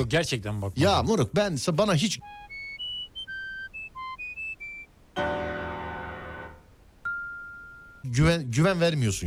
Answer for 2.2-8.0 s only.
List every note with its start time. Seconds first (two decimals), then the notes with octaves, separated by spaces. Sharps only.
2.22 G#5
2.49 C#7
2.79 F#7
3.16 G7
3.28 G6
3.74 E7
3.95 C6
4.19 D#7
4.36 E7
4.60 D7
5.16 D#1 E2 G#2 D4 F#4 G7
7.05 F6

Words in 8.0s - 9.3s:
güven güven vermiyorsun